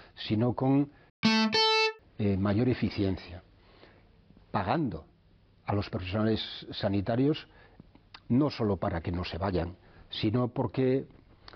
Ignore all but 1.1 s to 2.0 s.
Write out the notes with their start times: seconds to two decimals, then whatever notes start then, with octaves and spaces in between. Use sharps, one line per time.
1.25 A3
1.54 A4